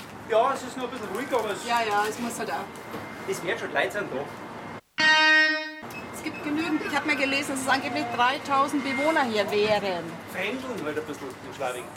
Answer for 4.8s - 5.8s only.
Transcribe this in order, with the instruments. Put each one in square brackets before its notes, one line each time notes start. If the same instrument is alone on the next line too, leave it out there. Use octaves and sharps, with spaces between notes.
[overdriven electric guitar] D#4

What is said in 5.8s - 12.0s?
Es gibt genügend. Ich habe mir gelesen, dass es angeblich 3000 Bewohner hier wären. Verändern halt ein bisschen in Schwabing.